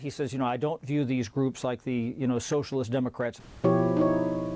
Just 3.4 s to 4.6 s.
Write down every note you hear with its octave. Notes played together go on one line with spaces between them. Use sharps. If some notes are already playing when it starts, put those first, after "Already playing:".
B2 F3 E4 G4 C#5
D#4 E4 C#5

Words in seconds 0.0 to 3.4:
he says, you know, I don't view these groups like the, you know, Socialist Democrats